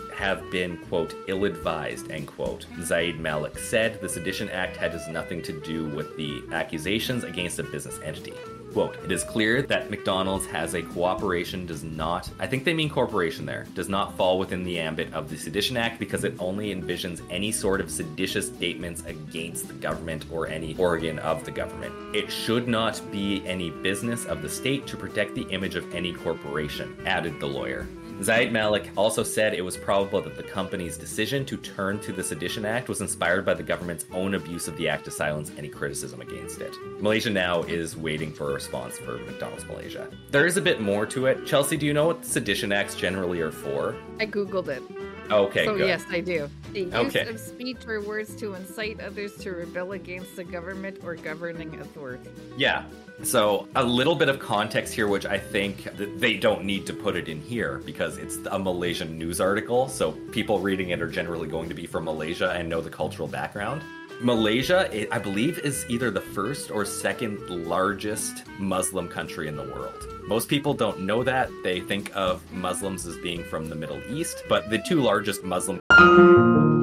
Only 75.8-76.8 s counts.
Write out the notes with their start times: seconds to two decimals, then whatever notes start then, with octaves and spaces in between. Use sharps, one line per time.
75.90 F6
75.98 F3 D#6
76.17 F3
76.36 A#2
76.55 D#3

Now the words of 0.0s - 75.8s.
have been, quote, ill advised, end quote. Zaid Malek said the Sedition Act has nothing to do with the accusations against a business entity. Quote, it is clear that McDonald's has a cooperation does not, I think they mean corporation there, does not fall within the ambit of the Sedition Act because it only envisions any sort of seditious statements against the government or any organ of the government. It should not be any business of the state to protect the image of any corporation, added the lawyer. Zaid Malek also said it was probable that the company's decision to turn to the Sedition Act was inspired by the government's own abuse of the act to silence any criticism against it. Malaysia now is waiting for a response for McDonald's Malaysia. There is a bit more to it. Chelsea, do you know what Sedition Acts generally are for? I googled it. Okay, so good. yes, I do. The use Okay. of speech or words to incite others to rebel against the government or governing authority. Yeah. So a little bit of context here, which I think they don't need to put it in here because it's a Malaysian news article. So people reading it are generally going to be from Malaysia and know the cultural background. Malaysia, I believe, is either the first or second largest Muslim country in the world. Most people don't know that. They think of Muslims as being from the Middle East, but the two largest Muslim